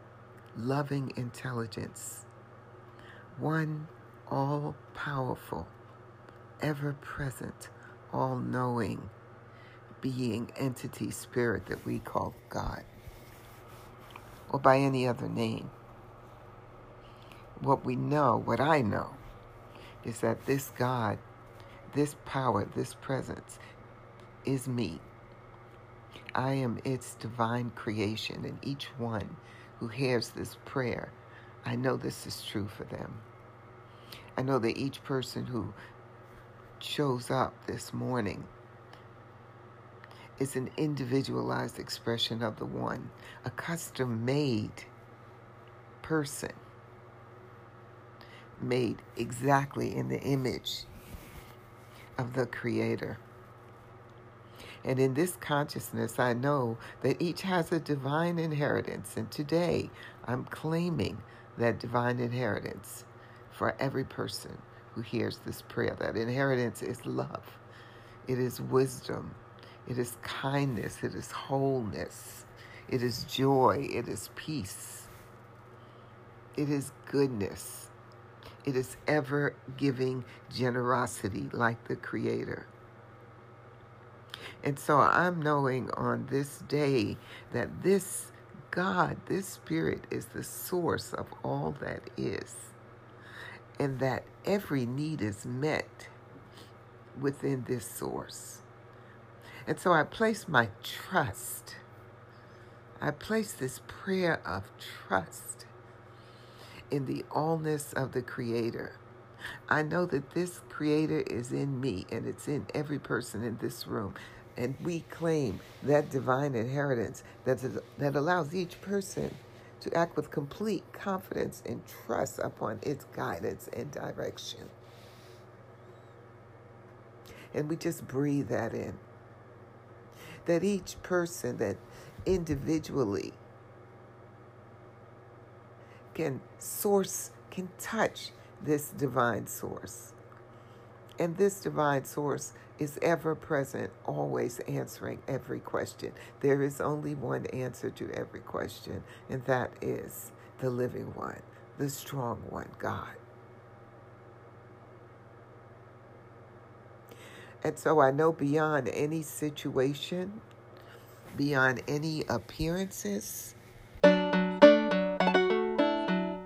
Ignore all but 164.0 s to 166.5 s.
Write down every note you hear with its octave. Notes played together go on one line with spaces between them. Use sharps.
F#3 D4 D5
F#3
A3 D4 D5
F#3
F#3 F#5
A5
F#4 F#5
A3
D4 E4
F#3